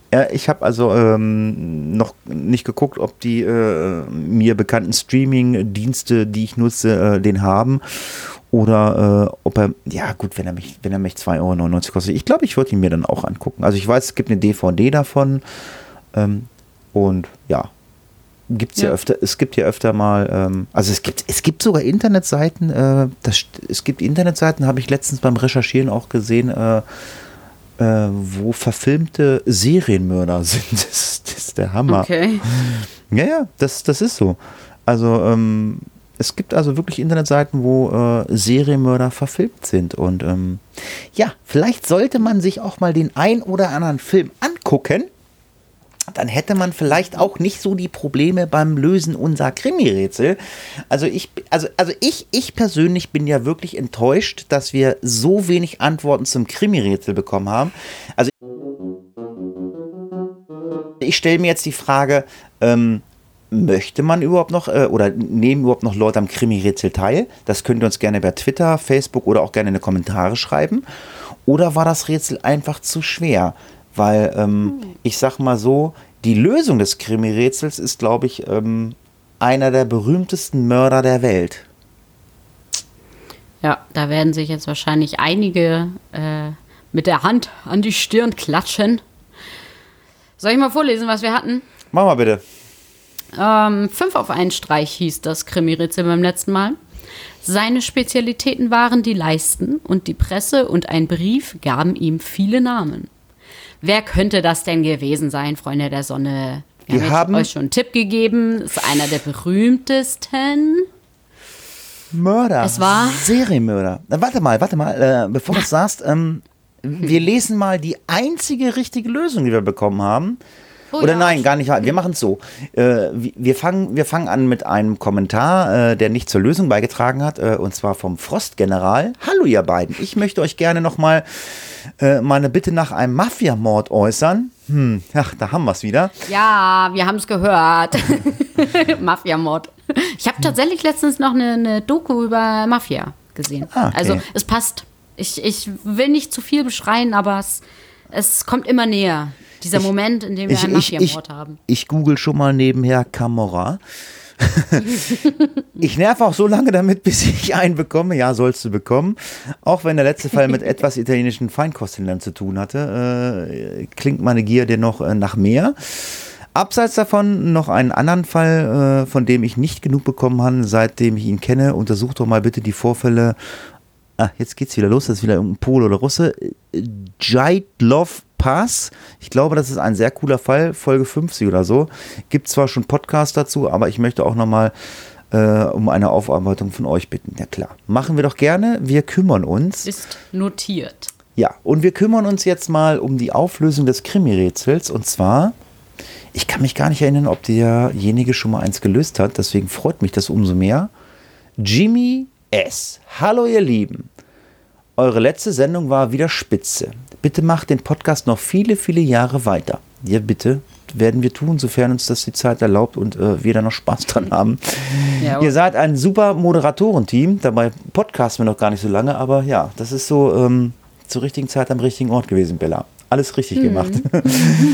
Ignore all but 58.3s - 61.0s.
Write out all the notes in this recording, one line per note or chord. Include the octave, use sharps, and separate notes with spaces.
B2
D#3
C#3
F#2
A#2
F#2
F#2
E3
F#3
F#3
D#3
E3
D#3